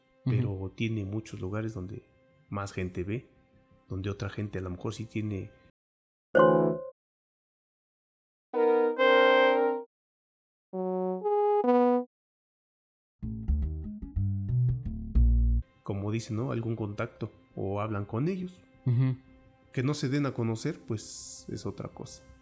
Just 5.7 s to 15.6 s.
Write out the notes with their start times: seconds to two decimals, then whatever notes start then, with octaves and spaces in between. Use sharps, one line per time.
6.35 D2 E3 C5 C#5 C6
8.53 B3 D#4 A#4
8.99 C4 D4 A#4 C5
10.74 F#3
11.22 G#4
11.64 B3
13.23 A1
13.48 D2
13.62 D#2
13.84 G#3
14.02 C#4
14.16 G2
14.49 B2
14.69 D3
14.85 D1
15.15 A#1